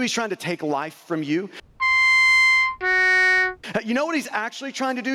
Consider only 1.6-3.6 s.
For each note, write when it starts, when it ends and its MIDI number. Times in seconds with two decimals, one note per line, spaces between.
1.82 2.72 84
2.83 3.50 66